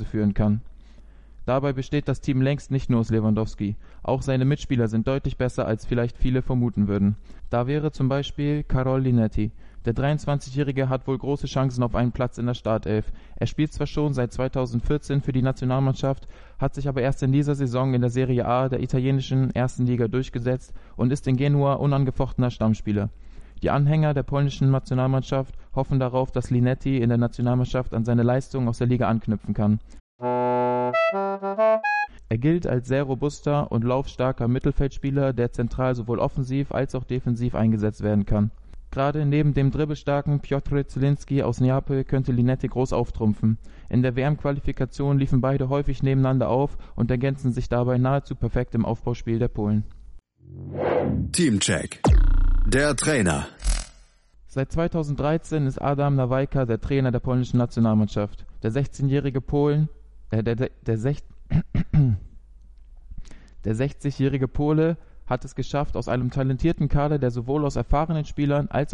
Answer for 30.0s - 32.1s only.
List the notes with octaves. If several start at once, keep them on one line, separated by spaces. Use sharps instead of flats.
B2
E5
G3
G3
A3
G#5